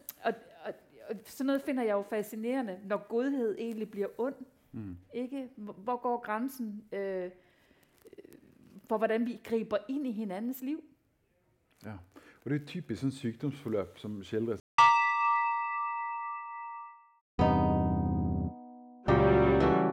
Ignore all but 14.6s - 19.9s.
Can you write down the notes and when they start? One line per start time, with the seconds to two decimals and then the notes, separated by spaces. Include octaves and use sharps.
14.78 A#5 D6 B6 E7
17.39 E2 G2 C3 B3 D#4
19.08 C#2 A#2 C#3 F#3 G3 G4
19.60 E3 A3 F#4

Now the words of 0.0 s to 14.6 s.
og, og, og sådan noget finder jeg jo fascinerende, når godhed egentlig bliver ond. Mm. Ikke? Hvor går grænsen øh, for, hvordan vi griber ind i hinandens liv? Ja. Og det er et typisk sånn sykdomsforløp som skildres.